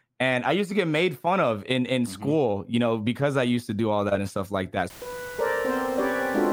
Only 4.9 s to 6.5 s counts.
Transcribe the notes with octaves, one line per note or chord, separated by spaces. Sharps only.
B4
A4 A#4 C5 D5
B3 C4 C5
C#4 G4 B4 C#5 D5
G#3 D4 F4 F#4 A4